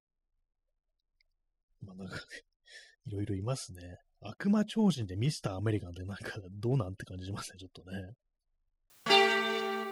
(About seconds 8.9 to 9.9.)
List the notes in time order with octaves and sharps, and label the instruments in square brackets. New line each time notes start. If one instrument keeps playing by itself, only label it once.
[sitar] A3 G4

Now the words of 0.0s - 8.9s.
まあなんかね、いろいろいますね。悪魔超人でミスターアメリカンってなんかどうなんて感じしますね、ちょっとね。